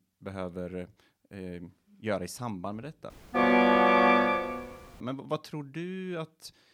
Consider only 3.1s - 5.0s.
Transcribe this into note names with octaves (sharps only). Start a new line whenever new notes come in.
B2 F3 G3 B3 C#5 D6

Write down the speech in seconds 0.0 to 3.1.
behöver eh, göra i samband med detta.